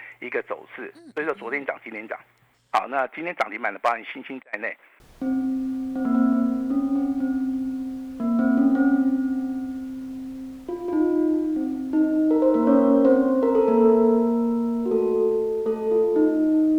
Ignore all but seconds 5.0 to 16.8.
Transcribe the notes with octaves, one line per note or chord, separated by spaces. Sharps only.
C4
C4
A#3
C4
C4
C#4
C4
C4
A#3
C4
C#4
C4
F4
F4
D#4
C4
D#4
A#4
C5
A#3 A#4
C#4 C#5
C4 C5
A#4
A4
A#3 A#4
F#4
A3 A4
A3 A4
F4
D#4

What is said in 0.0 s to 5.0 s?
一个走势，所以说昨天涨，今天涨。好，那今天涨停板的包含星星在内，